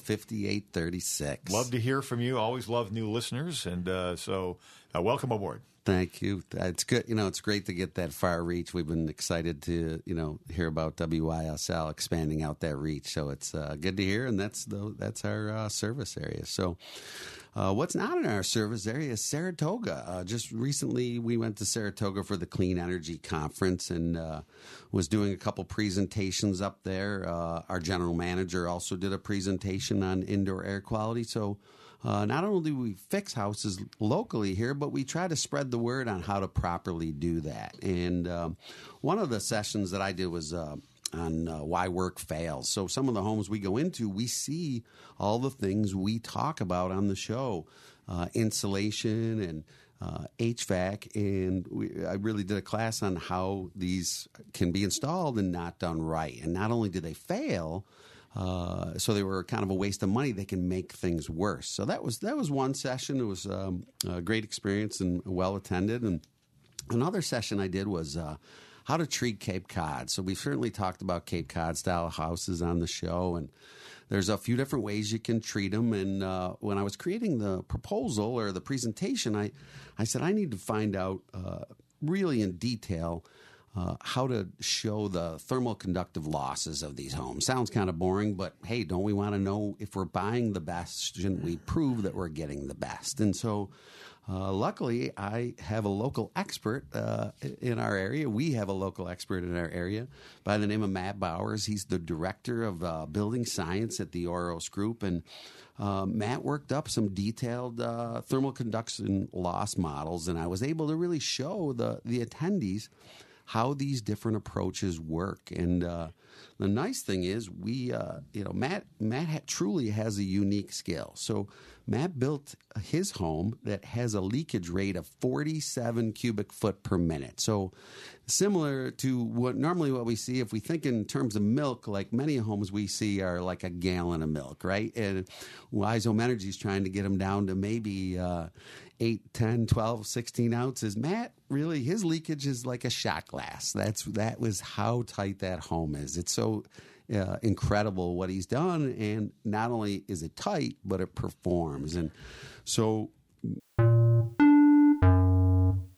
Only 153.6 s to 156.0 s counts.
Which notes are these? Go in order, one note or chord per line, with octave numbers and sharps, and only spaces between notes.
A#2
D4
F#2